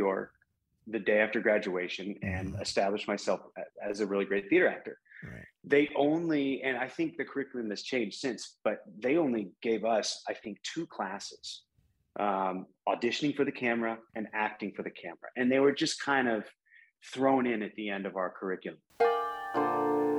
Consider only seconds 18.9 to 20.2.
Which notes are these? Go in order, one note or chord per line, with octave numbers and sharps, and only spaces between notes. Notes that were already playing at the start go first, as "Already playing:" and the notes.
A#4 D5 F5 G5 G#5
A#2 D3 C5